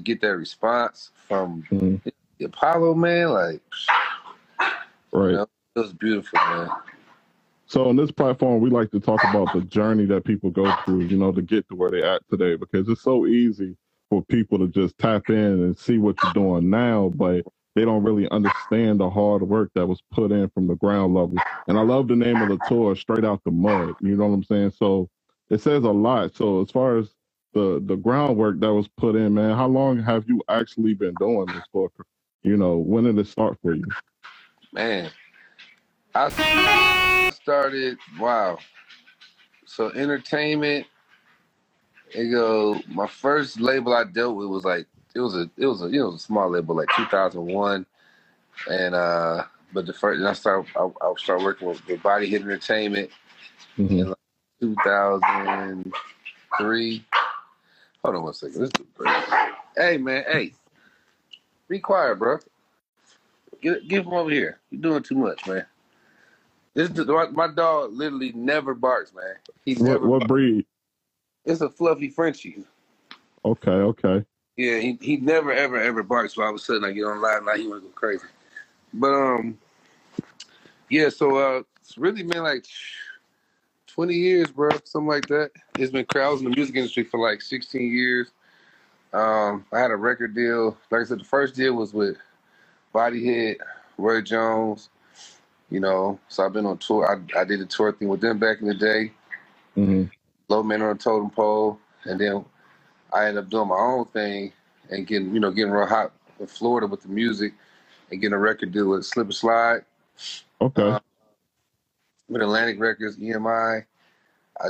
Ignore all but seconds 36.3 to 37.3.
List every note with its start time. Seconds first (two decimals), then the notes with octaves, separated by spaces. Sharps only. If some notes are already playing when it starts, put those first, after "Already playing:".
36.39 D#4
36.58 F#4
36.67 G#4
36.76 F#4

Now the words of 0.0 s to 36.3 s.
get that response from Mm. the Apollo, man, like Right. you know, it was beautiful, man. So on this platform, we like to talk about the journey that people go through, you know, to get to where they're at today, because it's so easy for people to just tap in and see what you're doing now, but they don't really understand the hard work that was put in from the ground level. And I love the name of the tour, Straight Out the Mud. You know what I'm saying? So it says a lot. So as far as the the groundwork that was put in, man, how long have you actually been doing this for? You know, when did it start for you? Man, I